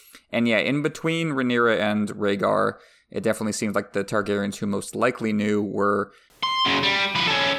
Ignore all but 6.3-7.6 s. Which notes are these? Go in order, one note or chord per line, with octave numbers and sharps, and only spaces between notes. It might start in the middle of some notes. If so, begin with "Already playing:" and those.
C6
F#2 C#3
G3
F3 B4
C#4 A4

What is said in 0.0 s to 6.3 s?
And yeah, in between Rhaenyra and Rhaegar, it definitely seemed like the Targaryens who most likely knew were